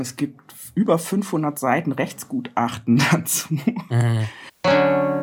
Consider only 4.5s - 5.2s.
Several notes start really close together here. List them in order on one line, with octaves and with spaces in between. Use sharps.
F#3 C#4 D3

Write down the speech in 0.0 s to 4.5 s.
Es gibt über 500 Seiten Rechtsgutachten dazu. Mhm.